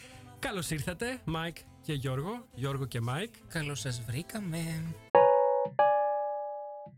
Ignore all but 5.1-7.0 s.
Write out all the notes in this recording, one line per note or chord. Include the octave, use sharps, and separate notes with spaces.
B4 C#5 G#5 A#5
D5 G#5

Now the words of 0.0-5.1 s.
Καλώς ήρθατε, Μάικ και Γιώργο. Γιώργο και Μάικ. Καλώς σας βρήκαμε.